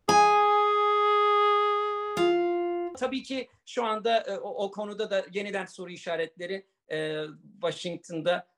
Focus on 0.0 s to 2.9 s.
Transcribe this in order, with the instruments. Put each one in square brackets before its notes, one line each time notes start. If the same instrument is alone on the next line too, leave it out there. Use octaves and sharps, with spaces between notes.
[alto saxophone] G#4 [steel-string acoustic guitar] G#5
[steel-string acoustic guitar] F4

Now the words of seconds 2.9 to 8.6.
tabii ki şu anda o, o konuda da yeniden soru işaretleri Washington'da